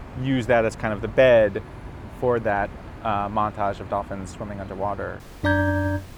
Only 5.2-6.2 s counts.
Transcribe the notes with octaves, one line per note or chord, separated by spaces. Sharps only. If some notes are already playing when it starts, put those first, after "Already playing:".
F#2 D4 D5 A#5 G6 G#6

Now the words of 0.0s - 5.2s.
use that as kind of the bed for that uh, montage of dolphins swimming underwater.